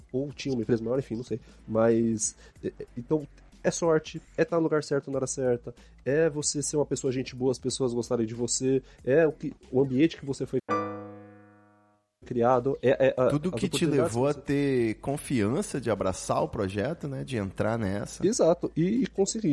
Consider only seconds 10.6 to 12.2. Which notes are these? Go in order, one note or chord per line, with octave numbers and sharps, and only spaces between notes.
G#2 B4 D6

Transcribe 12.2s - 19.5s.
criado, é, é a- Tudo que te levou a você- ter confiança de abraçar o projeto, né? De entrar nessa. Exato, e, e conseguir.